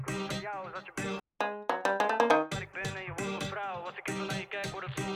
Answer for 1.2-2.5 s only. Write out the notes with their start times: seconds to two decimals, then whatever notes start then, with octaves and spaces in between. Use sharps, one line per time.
1.40 G#3
1.69 F#3
1.85 G3
2.00 G#3
2.09 A3
2.20 A#3
2.30 D#3 D#4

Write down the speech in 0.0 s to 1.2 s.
ik wil van jou is dat je bent